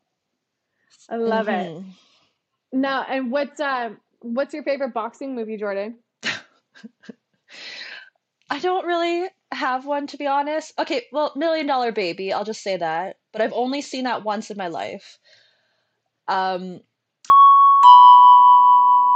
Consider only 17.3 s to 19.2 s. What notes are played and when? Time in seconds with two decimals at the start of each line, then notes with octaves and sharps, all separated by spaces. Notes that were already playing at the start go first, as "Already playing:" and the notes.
Already playing: C#6
17.83 B5